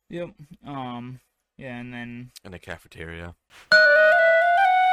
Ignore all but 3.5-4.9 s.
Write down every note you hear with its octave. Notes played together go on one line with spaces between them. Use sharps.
D#5 F#6
D5
D#5
F5
E5
F5
G5
F#5